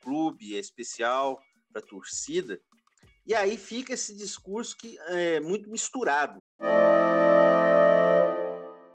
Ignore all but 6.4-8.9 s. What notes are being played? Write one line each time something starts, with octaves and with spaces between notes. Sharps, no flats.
F3 A3 C4 E4 D5 D#5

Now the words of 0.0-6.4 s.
clube, é especial para a torcida, e aí fica esse discurso que é muito misturado.